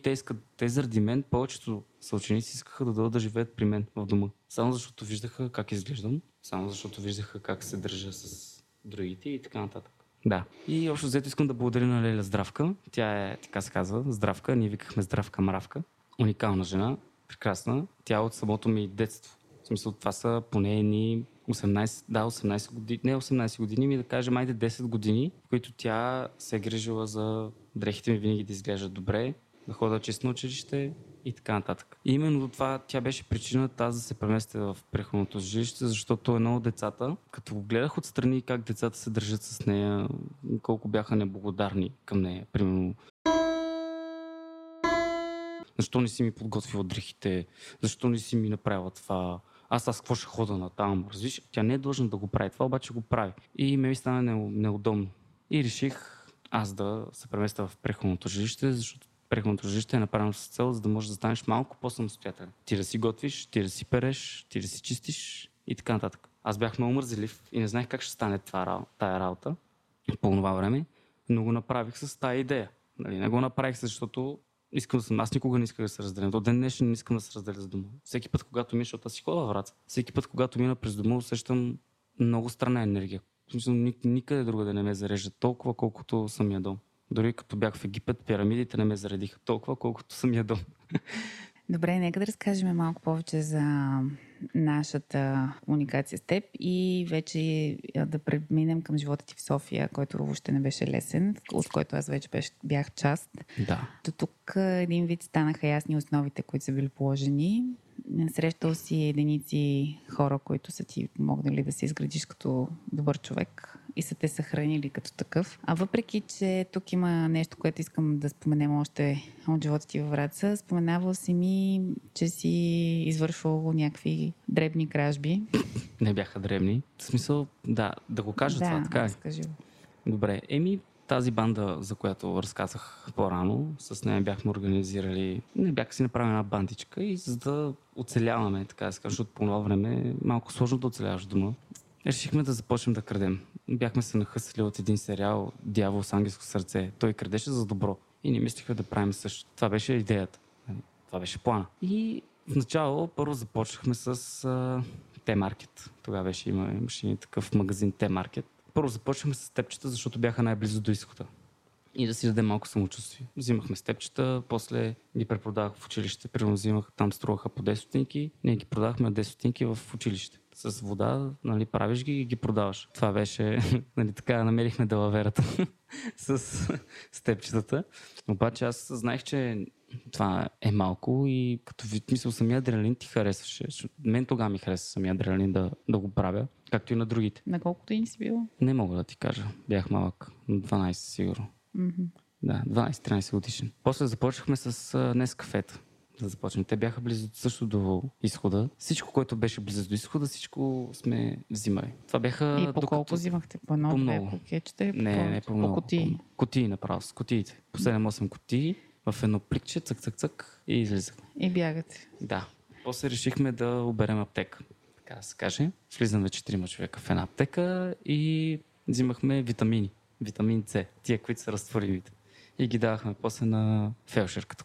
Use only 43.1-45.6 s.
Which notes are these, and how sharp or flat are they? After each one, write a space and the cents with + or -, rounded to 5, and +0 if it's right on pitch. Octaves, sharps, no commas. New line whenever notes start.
E4 -25
E4 +35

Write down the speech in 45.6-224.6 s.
защо не си ми подготвила дрехите, защо не си ми направила това, аз аз какво ще хода на там, разбираш? Тя не е длъжна да го прави това, обаче го прави. И ме ми стана не- неудобно. И реших аз да се преместя в преходното жилище, защото преходното жилище е направено с цел, за да можеш да станеш малко по-самостоятелен. Ти да си готвиш, ти да си переш, ти да си чистиш и така нататък. Аз бях много мързелив и не знаех как ще стане това, тая работа по това време, но го направих с тая идея. Нали, не го направих, защото искам да съм. Аз никога не исках да се разделя. До ден днешен не искам да се разделя с дома. Всеки път, когато мина, защото аз си във Враца, всеки път, когато мина през дома, усещам много странна енергия. В ник- никъде друга да не ме зарежда толкова, колкото самия дом. Дори като бях в Египет, пирамидите не ме заредиха толкова, колкото самия дом. Добре, нека да разкажем малко повече за нашата комуникация с теб и вече да преминем към живота ти в София, който въобще не беше лесен, от който аз вече беше, бях част. Да. До тук един вид станаха ясни основите, които са били положени. Срещал си единици хора, които са ти помогнали да се изградиш като добър човек и са те съхранили като такъв. А въпреки, че тук има нещо, което искам да споменем още от живота ти във Враца, споменавал си ми, че си извършвал някакви дребни кражби. Не бяха древни. В смисъл, да, да го кажа това, така е. разкажи. Добре, еми тази банда, за която разказах по-рано, с нея бяхме организирали, не бях си направили една бандичка и за да оцеляваме, така да се каже, защото по това време е малко сложно да оцеляваш дома. Решихме да започнем да крадем. Бяхме се нахъсали от един сериал Дявол с ангелско сърце. Той крадеше за добро. И не мислиха да правим също. Това беше идеята. Нали? Това беше плана. И в начало първо започнахме с Т-маркет. Тогава беше има, имаше такъв магазин Т-маркет. Първо започнахме с степчета, защото бяха най-близо до изхода. И да си дадем малко самочувствие. Взимахме степчета, после ги препродавах в училище. Примерно взимах, там струваха по 10 стотинки, ние ги продавахме на 10 стотинки в училище. С вода, нали, правиш ги и ги продаваш. Това беше, нали, така намерихме далаверата с степчетата. Обаче аз знаех, че това е малко и като ви мисля, самия адреналин ти харесваше. Мен тогава ми хареса самия адреналин да, да го правя, както и на другите. На колко години си бил? Не мога да ти кажа. Бях малък. На 12 сигурно. Мгм. Да, 12-13 годишен. После започнахме с а, днес кафета. Да започнем. Те бяха близо също до изхода. Всичко, което беше близо до изхода, всичко сме взимали. Това бяха... И по колко взимахте? По едно, По много. или по Не, не, по много. кутии? По- Кутии направо, с кутиите. По 7-8 кутии в едно пликче, цък, цък, цък и излизах. И бягате. Да. После решихме да оберем аптека. Така да се каже. Влизаме четирима човека в една аптека и взимахме витамини. Витамин С. Тия, които са разтворимите. И ги давахме после на фелшерката,